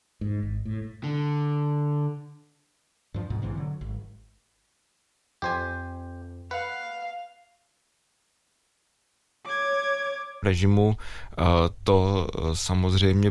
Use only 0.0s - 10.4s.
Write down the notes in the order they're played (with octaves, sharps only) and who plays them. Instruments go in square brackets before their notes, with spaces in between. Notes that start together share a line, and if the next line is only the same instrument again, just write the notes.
[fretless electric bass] G#2
G#1
A2
[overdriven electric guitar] D3
[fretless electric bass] G2 F3
D2 G#2 B2
A#1 G#2 C3 E3
D3 F#3
G#1
[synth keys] F2 [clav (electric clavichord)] G4 C5 G#5
[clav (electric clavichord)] B4 [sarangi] F5 [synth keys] F#5
[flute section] C#5 [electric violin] D6 G#6